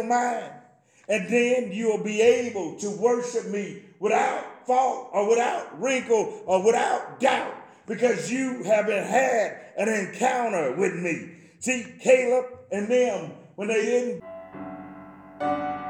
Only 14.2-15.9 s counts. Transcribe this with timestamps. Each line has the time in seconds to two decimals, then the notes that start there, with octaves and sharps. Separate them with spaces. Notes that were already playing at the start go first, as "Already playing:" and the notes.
Already playing: G1 F#2 F#3 E5
14.53 G1 F#2 D3 F#3
15.40 G1 F#2 D3 F#3 D5 F#5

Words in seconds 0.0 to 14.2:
mind. And then you'll be able to worship me without fault or without wrinkle or without doubt because you haven't had an encounter with me. See, Caleb and them, when they didn't